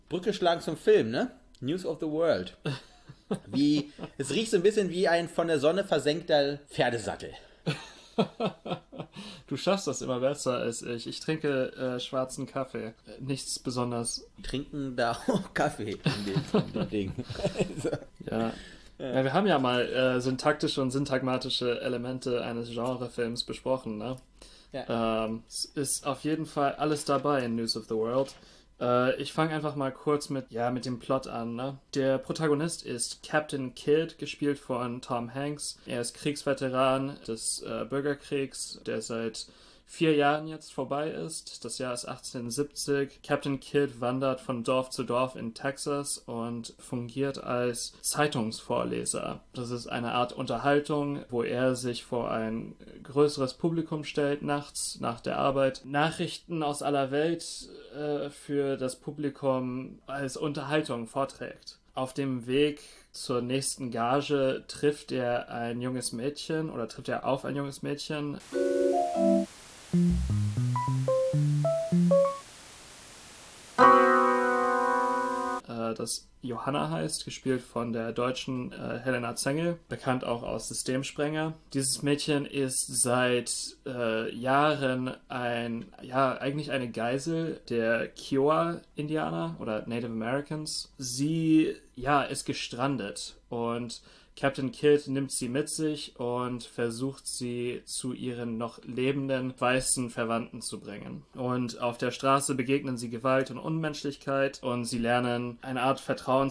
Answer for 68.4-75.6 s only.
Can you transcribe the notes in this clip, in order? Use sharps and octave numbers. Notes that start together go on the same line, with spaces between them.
C#4 F4 F#4 B4 C#5
D#5 F5
G3 B3 E4 D5 E5
F3
C2
G#2
B2
B5
C3
C5
D3
E5
F3
C#5
C#6
B3 C4 F#4